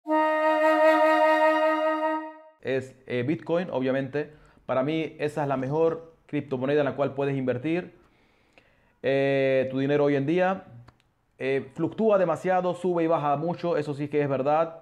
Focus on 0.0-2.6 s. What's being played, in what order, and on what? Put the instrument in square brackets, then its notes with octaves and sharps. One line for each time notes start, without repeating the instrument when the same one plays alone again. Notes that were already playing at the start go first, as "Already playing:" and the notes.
[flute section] D#4 F5 A#5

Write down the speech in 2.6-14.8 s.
Es eh, Bitcoin, obviamente. Para mí esa es la mejor criptomoneda en la cual puedes invertir eh, tu dinero hoy en día. Eh, fluctúa demasiado, sube y baja mucho, eso sí que es verdad.